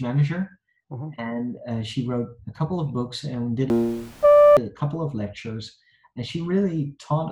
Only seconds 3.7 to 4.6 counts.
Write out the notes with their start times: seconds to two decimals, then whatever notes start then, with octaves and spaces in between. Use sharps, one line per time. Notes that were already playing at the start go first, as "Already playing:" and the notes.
Already playing: A#2
4.24 D5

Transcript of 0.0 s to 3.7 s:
manager, Mhm. and uh, she wrote a couple of books and did